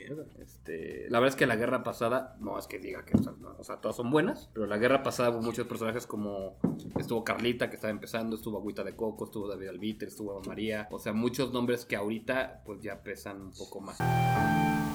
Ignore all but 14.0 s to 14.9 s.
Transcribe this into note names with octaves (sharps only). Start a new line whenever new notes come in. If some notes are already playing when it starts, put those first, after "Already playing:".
Already playing: E1 E2 B2 G5
E2 D3 A3